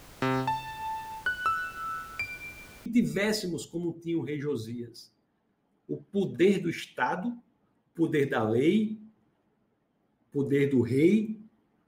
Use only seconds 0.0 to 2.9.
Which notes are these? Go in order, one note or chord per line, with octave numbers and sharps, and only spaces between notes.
C3
A5
F#6
E6
D7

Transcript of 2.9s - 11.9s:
tivéssemos, como tinha o rei Josias, o poder do Estado, poder da lei, poder do rei?